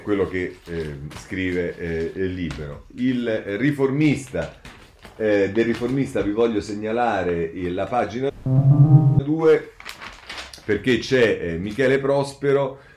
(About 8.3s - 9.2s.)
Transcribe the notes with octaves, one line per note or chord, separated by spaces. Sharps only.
C3
C#3
D3
D#3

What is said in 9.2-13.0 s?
2 perché c'è eh, Michele Prospero